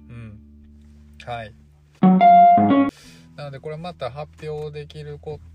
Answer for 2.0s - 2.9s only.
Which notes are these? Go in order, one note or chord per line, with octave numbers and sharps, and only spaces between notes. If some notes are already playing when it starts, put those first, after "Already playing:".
F#3
F5
G#2
C#4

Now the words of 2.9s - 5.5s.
なのでこれまた発表できる